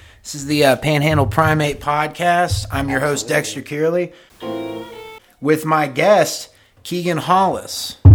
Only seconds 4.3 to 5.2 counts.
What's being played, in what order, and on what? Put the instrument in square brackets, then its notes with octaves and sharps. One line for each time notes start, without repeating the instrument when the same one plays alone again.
[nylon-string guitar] A2 E3 A3 C4 F4 [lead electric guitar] A#4
[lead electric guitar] A4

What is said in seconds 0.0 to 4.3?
This is the uh, Panhandle Primate Podcast. I'm your host, Dexter Kearley,